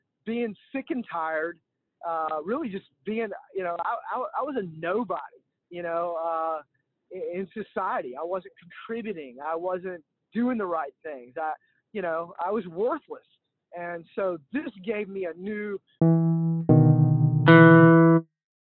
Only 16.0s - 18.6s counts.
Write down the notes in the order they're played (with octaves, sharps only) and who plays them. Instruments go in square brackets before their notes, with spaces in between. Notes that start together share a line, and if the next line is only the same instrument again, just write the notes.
[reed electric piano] E3
B2 D3 D#3
[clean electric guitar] E3